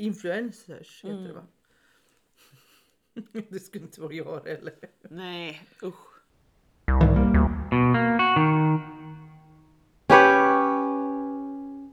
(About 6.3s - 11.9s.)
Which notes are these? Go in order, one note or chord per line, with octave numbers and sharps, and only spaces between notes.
C2
G#2 D#3 E3
D#1 G3 A#3
D2
B2
A#3
F#4
D#3
C#4 G4 B4 C#5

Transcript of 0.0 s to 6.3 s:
influencers. Heter det va? det skulle inte vara jag eller. Nej, usch.